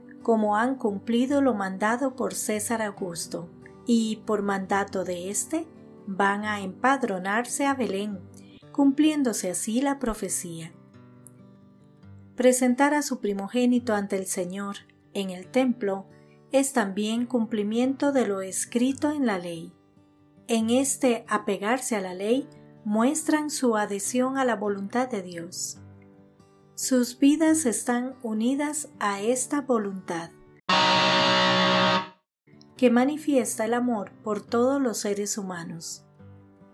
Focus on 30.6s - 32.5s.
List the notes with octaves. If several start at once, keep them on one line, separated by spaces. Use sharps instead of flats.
F#3 D#4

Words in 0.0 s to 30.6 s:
como han cumplido lo mandado por César Augusto, y por mandato de éste van a empadronarse a Belén, cumpliéndose así la profecía. Presentar a su primogénito ante el Señor en el templo es también cumplimiento de lo escrito en la ley. En este apegarse a la ley muestran su adhesión a la voluntad de Dios. Sus vidas están unidas a esta voluntad,